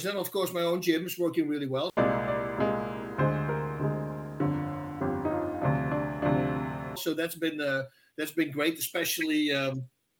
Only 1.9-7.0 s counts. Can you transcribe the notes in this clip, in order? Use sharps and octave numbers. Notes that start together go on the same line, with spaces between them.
C2 A#2 G#3 D5
D5
C2 A#2 G#3
D2 D3 G#3 C5
A#4
D2 D3 G#3
G1 F2 D3
G1 F2 D3 G4
D#4
F4
D2 C3 F3 D4
D4
D2 C3 F3 D4